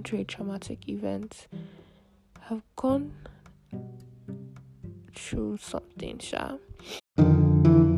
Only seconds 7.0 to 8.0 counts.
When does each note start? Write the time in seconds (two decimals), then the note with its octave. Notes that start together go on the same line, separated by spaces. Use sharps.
7.18 F2 D3 D#3
7.65 E3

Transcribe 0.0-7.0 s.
through a traumatic event, have gone through something, sha.